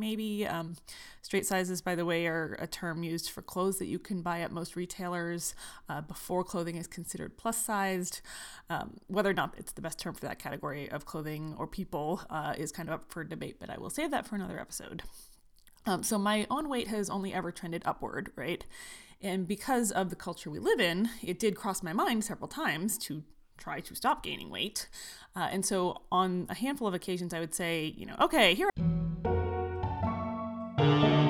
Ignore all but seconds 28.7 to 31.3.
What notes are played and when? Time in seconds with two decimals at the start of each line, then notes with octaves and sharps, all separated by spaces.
28.77 F1 E3 F#3
29.25 F2 A3 F#4 A#4
29.83 F#2 A5
30.03 F#3 A#3 E5 C#6
30.78 D3 G#4 A#4 F5
31.03 A3 A#3 F#4 D#5